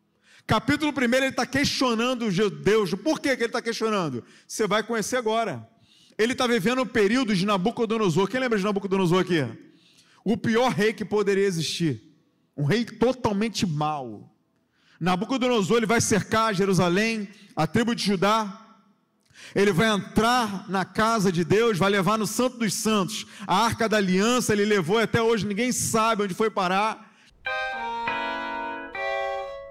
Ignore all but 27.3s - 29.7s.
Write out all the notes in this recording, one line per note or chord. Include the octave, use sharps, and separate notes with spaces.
C5 D#5 G5
A#3 A#4
C#4 E4 B4
G4 C#5 E5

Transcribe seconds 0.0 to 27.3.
Capítulo 1 ele está questionando os judeus. Por que, que ele está questionando? Você vai conhecer agora. Ele está vivendo um período de Nabucodonosor. Quem lembra de Nabucodonosor aqui? O pior rei que poderia existir. Um rei totalmente mau Nabucodonosor ele vai cercar Jerusalém, a tribo de Judá. Ele vai entrar na casa de Deus, vai levar no Santo dos Santos. A arca da aliança ele levou até hoje, ninguém sabe onde foi parar.